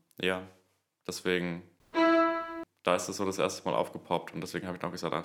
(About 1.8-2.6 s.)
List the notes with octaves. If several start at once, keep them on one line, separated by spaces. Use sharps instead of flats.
E4